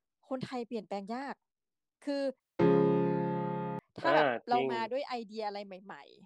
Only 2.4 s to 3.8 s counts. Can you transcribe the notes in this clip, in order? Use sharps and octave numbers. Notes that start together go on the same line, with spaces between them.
C#3 F3 G#3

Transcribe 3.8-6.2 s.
ถ้าแบบเรามาด้วยไอเดียอะไรใหม่